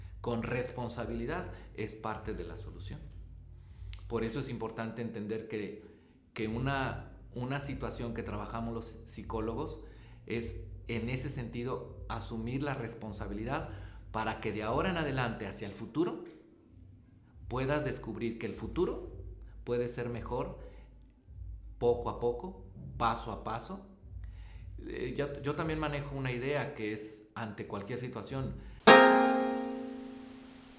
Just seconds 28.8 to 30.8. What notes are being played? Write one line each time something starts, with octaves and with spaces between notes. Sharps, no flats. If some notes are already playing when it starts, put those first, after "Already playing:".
A#3 C4 F4 G#4 A#4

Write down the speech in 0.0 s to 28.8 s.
con responsabilidad es parte de la solución. Por eso es importante entender que, que una, una situación que trabajamos los psicólogos es en ese sentido asumir la responsabilidad para que de ahora en adelante hacia el futuro puedas descubrir que el futuro puede ser mejor poco a poco, paso a paso. Eh, yo, yo, también manejo una idea que es ante cualquier situación,